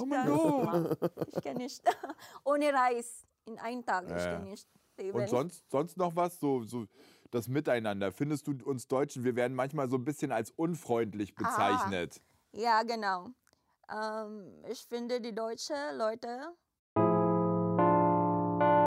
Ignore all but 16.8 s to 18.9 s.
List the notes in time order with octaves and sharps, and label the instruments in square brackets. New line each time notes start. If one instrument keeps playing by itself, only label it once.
[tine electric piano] A2 F3 E4 G#4
D4 F4
D4 F4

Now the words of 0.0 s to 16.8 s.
das. Ich kann nicht. Ohne Reis in einem Tag, ich Ja. kann nicht leben. Und sonst, sonst noch was? So, so das Miteinander. Findest du uns Deutschen, wir werden manchmal so ein bisschen als unfreundlich bezeichnet. Ja, genau. Ähm, ich finde die deutschen Leute